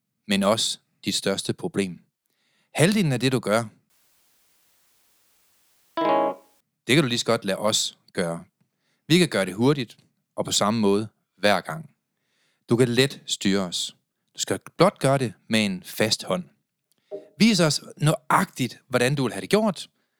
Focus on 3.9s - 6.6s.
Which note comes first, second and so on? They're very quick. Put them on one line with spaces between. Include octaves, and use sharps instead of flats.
E4 D#3 G#3 C#4